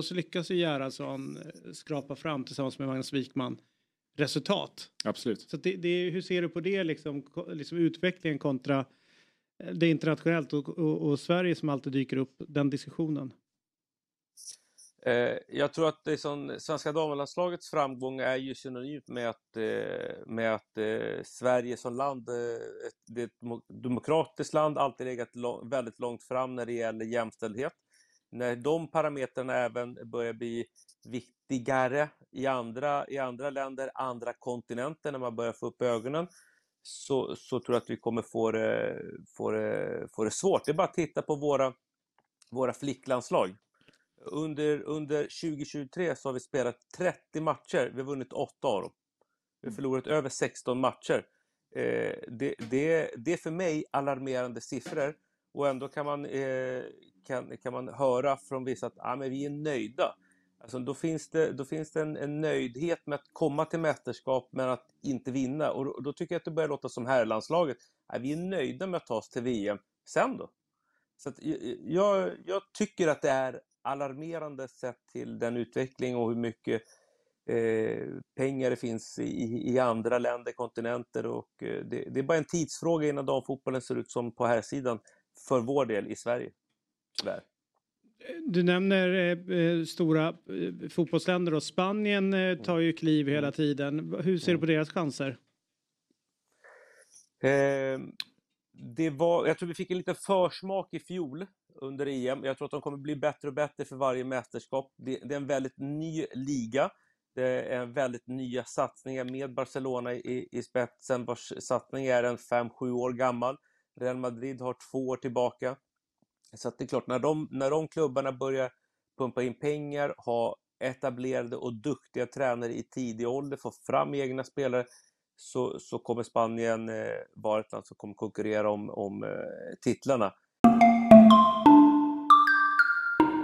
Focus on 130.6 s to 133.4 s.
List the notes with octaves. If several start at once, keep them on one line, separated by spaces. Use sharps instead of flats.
A#3
F5
A3
C6
D4
D6
G6
F6
D#4